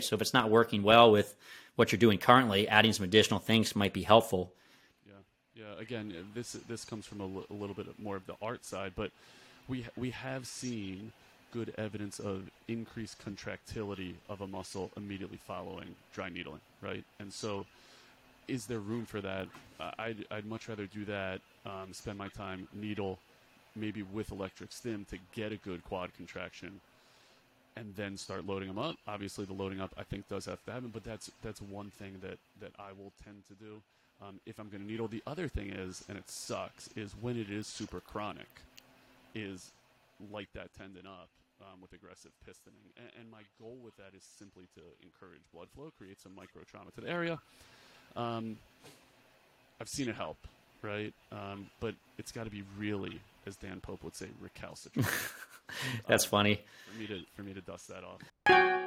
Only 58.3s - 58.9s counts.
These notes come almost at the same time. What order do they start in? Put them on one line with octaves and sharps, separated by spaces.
G#5 F#4 G5